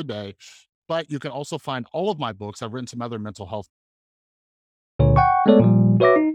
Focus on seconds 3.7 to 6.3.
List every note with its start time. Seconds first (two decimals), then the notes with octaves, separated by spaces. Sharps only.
4.99 C#2 A#2 D3 C#5
5.16 F#5 G5 C#6
5.46 G#3 A3 B3 A4 C#5 D5
5.60 A#2 F3 G3
6.00 F#4 B4 C#5 E5 D6 A#6
6.16 D#4